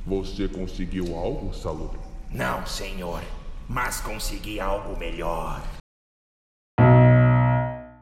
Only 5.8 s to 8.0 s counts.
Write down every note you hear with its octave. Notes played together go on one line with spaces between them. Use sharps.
B1